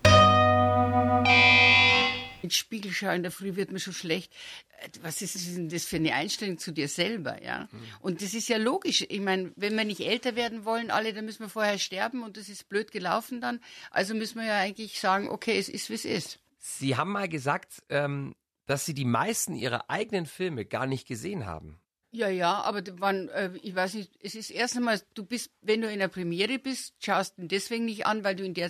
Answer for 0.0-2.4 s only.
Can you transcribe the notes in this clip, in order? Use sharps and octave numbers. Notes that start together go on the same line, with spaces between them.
G2 B3 D#5
B4 G5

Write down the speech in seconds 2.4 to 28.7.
in den Spiegel schaue in der Früh, wird mir schon schlecht. Äh, was ist denn das für eine Einstellung zu dir selber, ja? Mhm. Und das ist ja logisch. Ich meine, wenn wir nicht älter werden wollen, alle, dann müssen wir vorher sterben und das ist blöd gelaufen dann. Also müssen wir ja eigentlich sagen, okay, es ist, wie es ist. Sie haben mal gesagt, ähm, dass Sie die meisten Ihrer eigenen Filme gar nicht gesehen haben. Ja, ja, aber wann, äh, ich weiß nicht, es ist erst einmal, du bist, wenn du in der Premiere bist, schaust du ihn deswegen nicht an, weil du in der